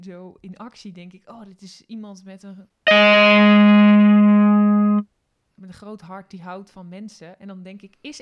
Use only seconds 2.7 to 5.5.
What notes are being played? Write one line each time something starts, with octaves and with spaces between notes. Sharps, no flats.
G#3 D#5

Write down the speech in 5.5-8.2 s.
met een groot hart die houdt van mensen. En dan denk ik, is